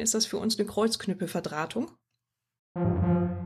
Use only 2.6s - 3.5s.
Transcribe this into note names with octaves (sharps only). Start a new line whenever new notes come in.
F3
G2
F#2
F3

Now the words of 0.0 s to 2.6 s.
ist das für uns eine Kreuzknüppelverdrahtung.